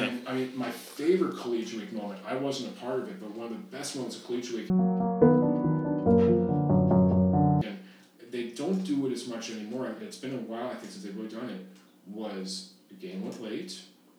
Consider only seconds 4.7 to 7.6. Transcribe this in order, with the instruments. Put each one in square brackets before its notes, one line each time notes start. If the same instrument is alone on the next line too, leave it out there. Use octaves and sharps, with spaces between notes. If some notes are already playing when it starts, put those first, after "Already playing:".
Already playing: [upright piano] F#3
[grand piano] A#3
A#3
[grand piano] D#3 [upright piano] B3
[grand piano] D4
D#3
D4
[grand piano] F#2 [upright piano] A#3
[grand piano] F3
D3
F#2
F#2
F#2
D3